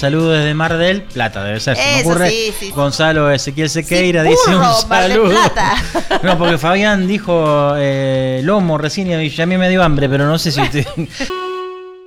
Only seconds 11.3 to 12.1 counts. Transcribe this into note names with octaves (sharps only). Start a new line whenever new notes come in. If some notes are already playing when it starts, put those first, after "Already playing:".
Already playing: F#4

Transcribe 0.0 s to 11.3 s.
Saludos desde Mar del Plata, debe ser. se me Eso, ocurre. sí, sí. Gonzalo Ezequiel Sequeira Sí, dice un Mar del saludo. Plata. No, porque Fabián dijo eh, lomo recién y a mí me dio hambre, pero no sé si usted.